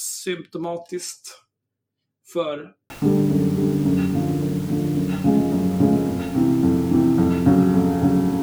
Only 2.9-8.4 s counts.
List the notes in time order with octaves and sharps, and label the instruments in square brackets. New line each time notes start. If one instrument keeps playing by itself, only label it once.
[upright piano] D3 G3
F#2
D3 G3
F#2
D3 F3
F#2
D3 F3
F#2
C#3 F3 G#3
F#2
C#3 F3 G#3
F2
C3 E3
F2
C3 E3
F2
C#3 F#3
F2
C#3 F#3